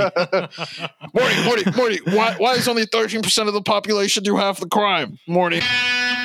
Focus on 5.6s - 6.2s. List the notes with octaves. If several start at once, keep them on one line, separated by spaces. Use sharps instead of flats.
B3